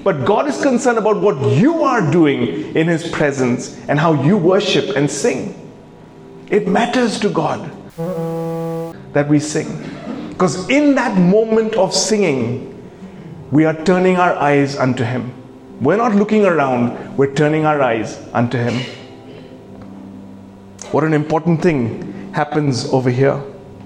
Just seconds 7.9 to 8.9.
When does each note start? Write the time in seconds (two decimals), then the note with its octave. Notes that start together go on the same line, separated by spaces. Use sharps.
7.98 E3
8.06 F#3
8.14 E3